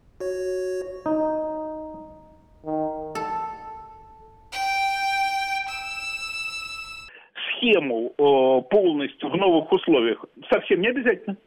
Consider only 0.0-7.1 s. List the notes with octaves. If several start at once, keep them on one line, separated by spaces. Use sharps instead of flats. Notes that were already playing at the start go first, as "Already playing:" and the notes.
F#4 C#5
D#4
D#3
A4
G5
E6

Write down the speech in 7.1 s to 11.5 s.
схему э, полностью в новых условиях совсем не обязательно.